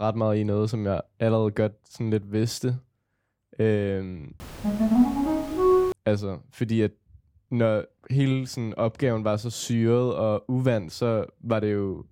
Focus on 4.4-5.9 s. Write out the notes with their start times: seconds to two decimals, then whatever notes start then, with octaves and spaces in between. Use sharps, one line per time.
4.65 G#3
4.79 A3
4.91 A3
4.95 B3
5.04 C#4
5.16 C#4
5.25 D#4
5.56 F#4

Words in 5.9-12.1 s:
altså, fordi at når hele sådan opgaven var så syret og uvandt, så var det jo